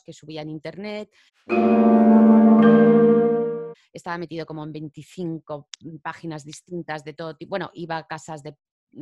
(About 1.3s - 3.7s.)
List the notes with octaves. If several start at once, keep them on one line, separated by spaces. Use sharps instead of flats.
G2 A3 A#3 F4 F#4 F5
E3 A#4